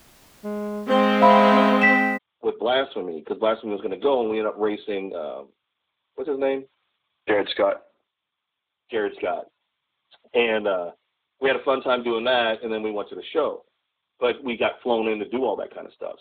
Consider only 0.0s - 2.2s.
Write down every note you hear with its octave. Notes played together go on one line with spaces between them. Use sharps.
G#3
G#3 C4 C5
E5 F5 B5
G5 B6 E7